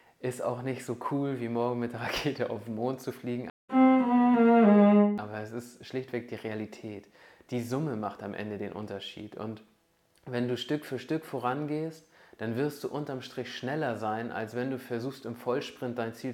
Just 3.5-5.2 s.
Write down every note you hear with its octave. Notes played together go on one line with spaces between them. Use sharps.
C4
B3
A#3
G#3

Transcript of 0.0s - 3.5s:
ist auch nicht so cool, wie morgen mit der Rakete auf den Mond zu fliegen,